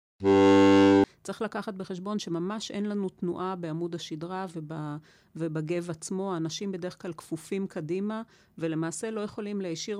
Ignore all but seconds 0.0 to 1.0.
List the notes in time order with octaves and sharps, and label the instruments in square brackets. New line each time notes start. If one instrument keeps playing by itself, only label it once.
[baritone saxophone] G2